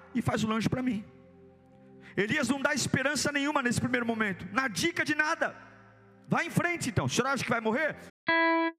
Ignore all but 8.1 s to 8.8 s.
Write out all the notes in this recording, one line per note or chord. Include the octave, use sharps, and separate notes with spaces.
E4